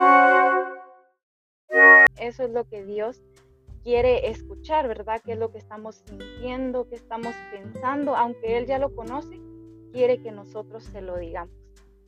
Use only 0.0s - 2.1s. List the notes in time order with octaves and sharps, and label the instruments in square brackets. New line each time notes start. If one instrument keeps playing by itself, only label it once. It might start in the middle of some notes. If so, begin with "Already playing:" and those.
Already playing: [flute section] C#4 F#4 C5 F#5
C#4 F#4 A#4 D#5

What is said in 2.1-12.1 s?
Eso es lo que Dios quiere escuchar, ¿verdad? ¿Qué es lo que estamos sintiendo, qué estamos pensando? Aunque Él ya lo conoce, quiere que nosotros se lo digamos.